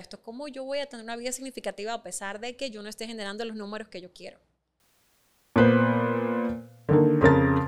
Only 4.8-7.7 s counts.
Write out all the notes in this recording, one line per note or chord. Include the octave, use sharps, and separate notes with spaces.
A#2 B3 B4 C5
D3 D#3 A#3
F2 C#3 A#4 A6